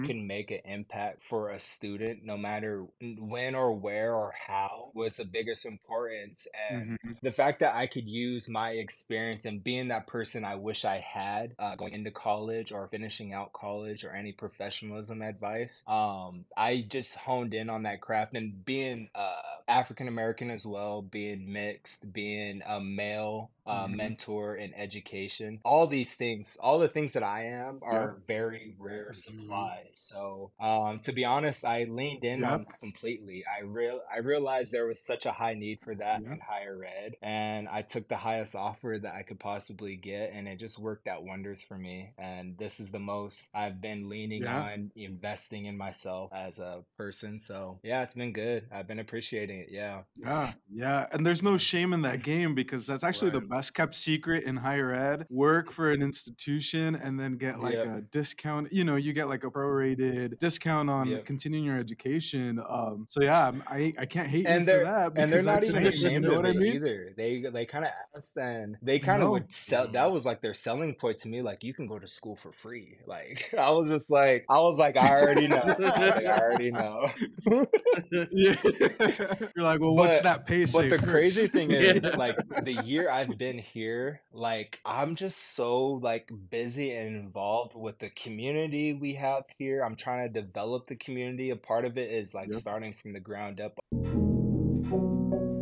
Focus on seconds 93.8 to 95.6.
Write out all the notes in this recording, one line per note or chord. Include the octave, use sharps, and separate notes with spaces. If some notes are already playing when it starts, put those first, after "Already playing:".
E1
E2 D#3 G#3
E1
E2 D#3 G#3
B2
F#3 B3 F#4 C#5
B2
F#3 B3 F#4 C#5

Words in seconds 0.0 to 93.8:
can make an impact for a student, no matter when or where or how, was the biggest importance. And Mhm. the fact that I could use my experience and being that person I wish I had uh, going into college or finishing out college or any professionalism advice, um, I just honed in on that craft and being uh, African American as well, being mixed, being a male uh, Mhm. mentor in education. All these things, all the things that I am, are very rare Mhm. supply. So, um, to be honest, I leaned in Yeah. on completely. I real I realized there was such a high need for that Yeah. in higher ed, and I took the highest offer that I could possibly get, and it just worked out wonders for me. And this is the most I've been leaning on investing in myself as a person. So, yeah, it's been good. I've been appreciating it. Yeah. Yeah, yeah, and there's no shame in that game because that's actually the Right. Best kept secret in higher ed. Work for an institution and then get like Yep. a discount. You know, you get like a prorated discount on Yep. continuing your education. Um, so yeah, I I can't hate you and for they're that and they're not even ashamed you know of what I it mean? either. They they kind of asked and they kind of No. would sell. That was like their selling point to me. Like you can go to school for free. Like I was just like I was like I already know. I, like, I already know. Yeah, you're like, well, what's that pay but the crazy first? thing Yeah. is, like the year I've been here, like I'm just so like busy and involved with the community we have here. I'm trying to develop the community. A part of it is like Yep. starting from the ground up.